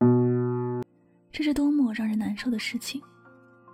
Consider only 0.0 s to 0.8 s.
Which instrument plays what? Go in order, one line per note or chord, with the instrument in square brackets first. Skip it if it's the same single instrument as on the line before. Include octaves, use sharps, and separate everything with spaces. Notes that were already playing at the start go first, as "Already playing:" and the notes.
[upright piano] B2